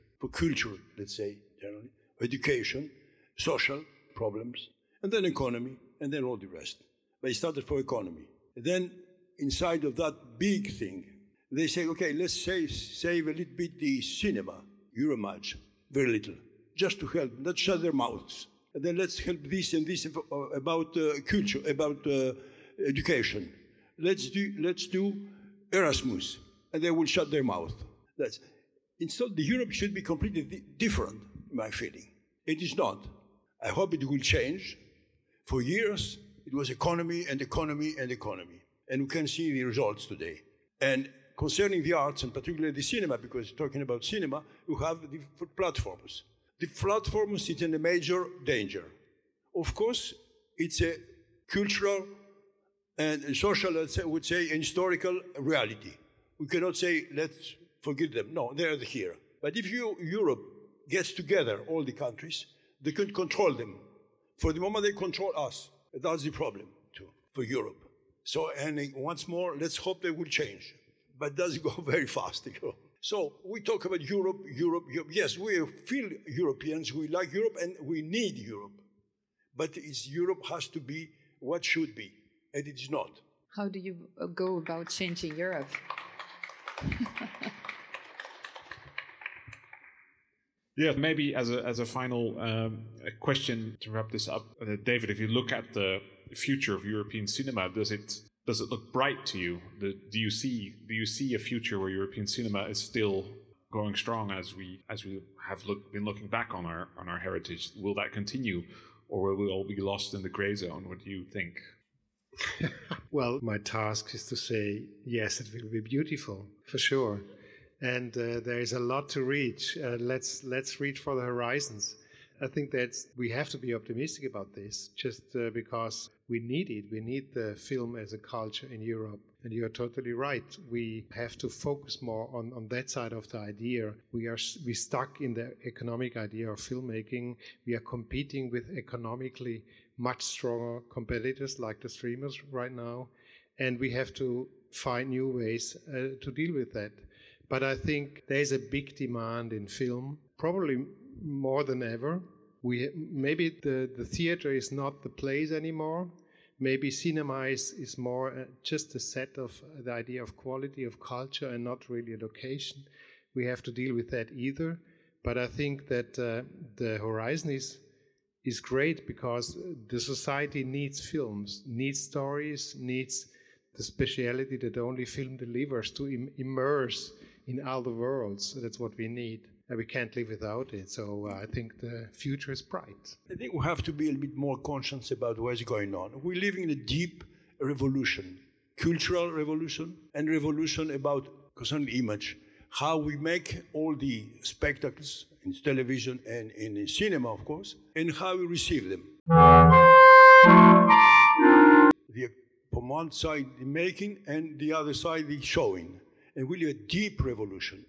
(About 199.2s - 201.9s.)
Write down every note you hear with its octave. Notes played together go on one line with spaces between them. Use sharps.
E2 D3 E3
C5 C6
F3 G3 A3 E4 F#4
A5 A#5 C6 D6
C4 D4 D#4 F4 A#4